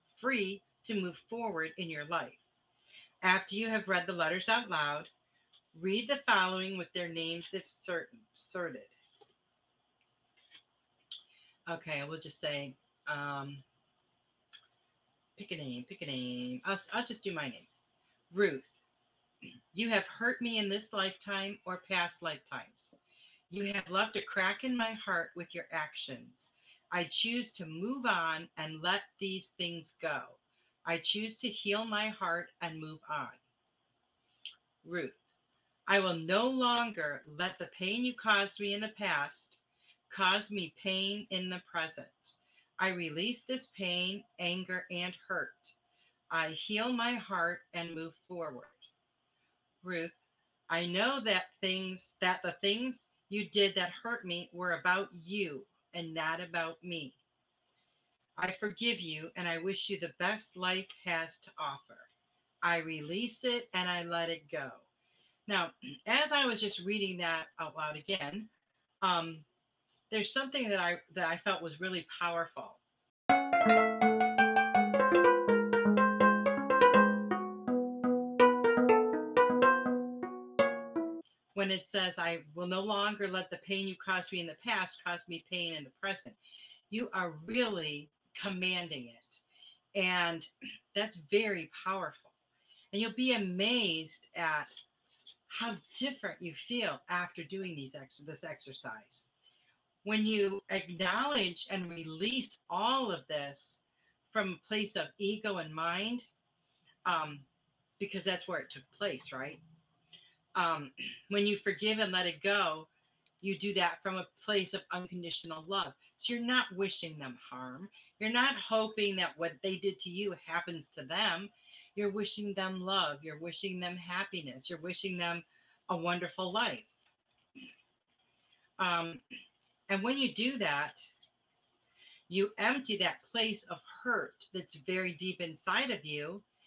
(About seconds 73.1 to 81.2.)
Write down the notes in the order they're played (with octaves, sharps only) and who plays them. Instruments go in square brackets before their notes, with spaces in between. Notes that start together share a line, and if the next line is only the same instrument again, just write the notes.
[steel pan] C#4 F#5
F5
E5
A3 F5
E5
A3 F#5
F#5
A3 G5
G5
G#3 F#5
C#5
C5
F4 C5
B4
G#3 A#4
A#4
G#3
C5
G#3 C5
C#5
C#4
C5
B4
G#3 C5
F#4
B3
B3
B3 B4
A#4
B3
A4
D#4
B4
B3
C5
B3
F#4
A#3 C#5
E4